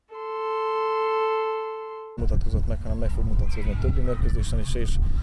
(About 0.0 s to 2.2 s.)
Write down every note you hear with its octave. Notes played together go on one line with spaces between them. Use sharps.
A4 C6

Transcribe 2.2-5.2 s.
mutatkozott meg, hanem meg fog mutatkozni a többi mérkőzésen is, és